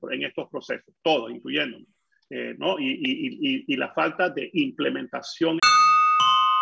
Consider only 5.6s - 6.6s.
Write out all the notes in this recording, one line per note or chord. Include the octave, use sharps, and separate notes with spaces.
D#6 F#6 C#7 E7
C6 F#7